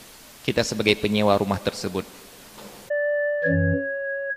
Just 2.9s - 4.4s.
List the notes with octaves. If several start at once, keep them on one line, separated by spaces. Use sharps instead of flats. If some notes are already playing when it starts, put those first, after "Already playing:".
Already playing: D5
F#2 E3 C#5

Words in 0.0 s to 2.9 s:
kita sebagai penyewa rumah tersebut